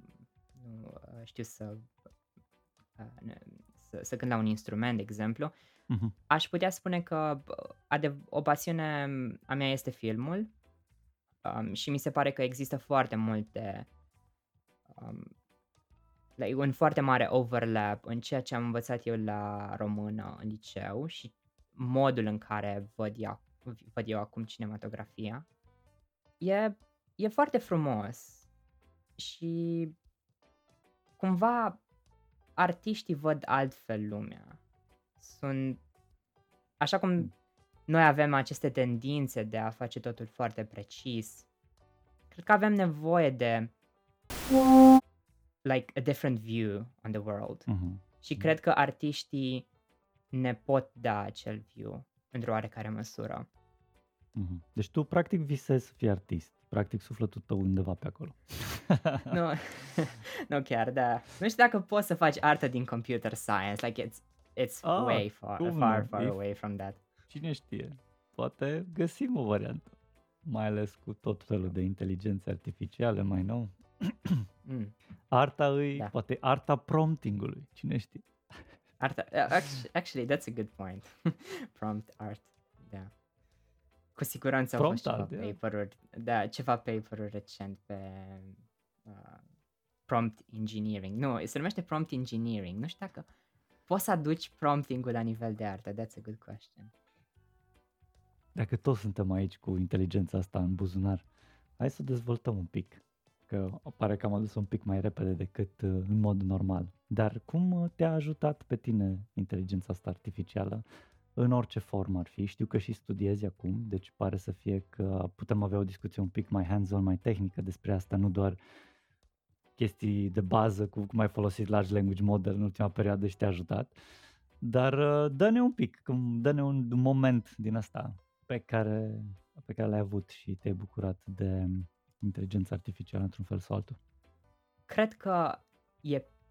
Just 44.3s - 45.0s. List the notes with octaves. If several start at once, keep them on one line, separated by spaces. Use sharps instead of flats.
C4